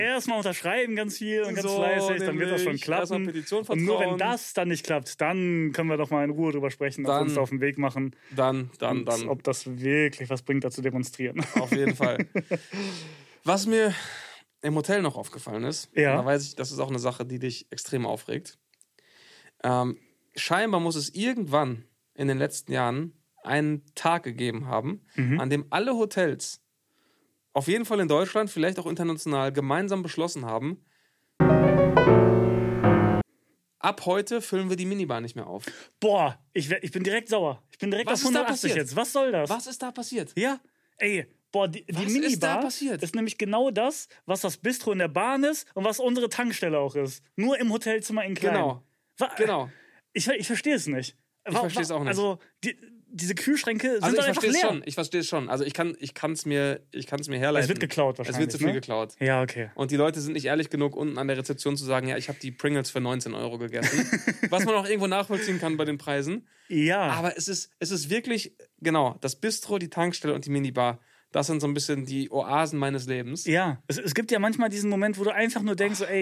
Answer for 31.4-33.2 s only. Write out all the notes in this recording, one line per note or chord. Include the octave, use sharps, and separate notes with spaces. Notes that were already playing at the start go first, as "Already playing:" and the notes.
Already playing: E2 C3 D#3 F#3
D#5
C#5
D5
C#5
B4
A#1 A#2 F#3 A4
A1 G#2 F3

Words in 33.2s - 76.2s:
ab heute füllen wir die Minibar nicht mehr auf. Boah, ich, ich bin direkt sauer. Ich bin direkt Was auf ist da 180 passiert? jetzt. Was soll das? Was ist da passiert? Ja, ey, boah, die, die Was ist Minibar da passiert? ist nämlich genau das, was das Bistro in der Bahn ist und was unsere Tankstelle auch ist. Nur im Hotelzimmer in klein. Genau. Wa- Genau. Ich, ich verstehe es nicht. Ich verstehe es auch nicht. Also, die, diese Kühlschränke sind Also ich einfach es leer. schon. Ich verstehe es schon. Also ich kann ich kann es mir ich kann es mir herleiten. Es wird geklaut Es wahrscheinlich. wird zu viel ne? geklaut. Ja, okay. Und die Leute sind nicht ehrlich genug, unten an der Rezeption zu sagen, ja, ich habe die Pringles für 19 Euro gegessen. Was man auch irgendwo nachvollziehen kann bei den Preisen. Ja. Aber es ist, es ist wirklich, genau, das Bistro, die Tankstelle und die Minibar, das sind so ein bisschen die Oasen meines Lebens. Ja, es, es gibt ja manchmal diesen Moment, wo du einfach nur denkst, so, ey,